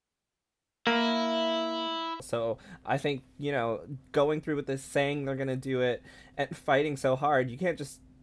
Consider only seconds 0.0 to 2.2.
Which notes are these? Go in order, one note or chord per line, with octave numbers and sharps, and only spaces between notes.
A#3 E4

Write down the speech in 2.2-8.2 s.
So I think, you know, going through with this saying they're going to do it and fighting so hard, you can't just